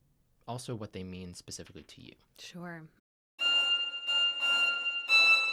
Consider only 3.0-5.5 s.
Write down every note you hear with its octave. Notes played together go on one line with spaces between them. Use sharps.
F6
F6
F6
E6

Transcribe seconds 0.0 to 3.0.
also what they mean specifically to you? Sure.